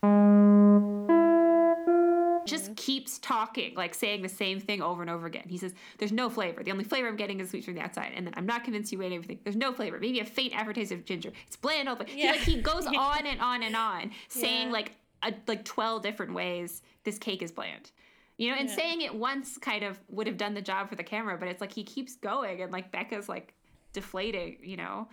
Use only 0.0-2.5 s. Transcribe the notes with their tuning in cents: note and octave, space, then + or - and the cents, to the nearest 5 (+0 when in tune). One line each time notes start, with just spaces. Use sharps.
G#3 -20
E4 +25
F4 -20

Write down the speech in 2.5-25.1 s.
just keeps talking, like saying the same thing over and over again. He says, "There's no flavor. The only flavor I'm getting is sweet from the outside." And then I'm not convinced you ate everything. There's no flavor. Maybe a faint aftertaste of ginger. It's bland. All yeah. he, like he goes on and on and on, saying yeah. like a, like twelve different ways this cake is bland. You know, and yeah. saying it once kind of would have done the job for the camera, but it's like he keeps going, and like Beca's like deflating, you know.